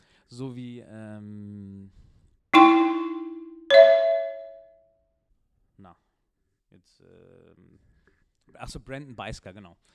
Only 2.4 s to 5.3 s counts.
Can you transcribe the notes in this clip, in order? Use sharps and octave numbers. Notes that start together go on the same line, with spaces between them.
D#4 E4 G5 C6
C#5 E5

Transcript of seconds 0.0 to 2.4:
Sowie, ähm,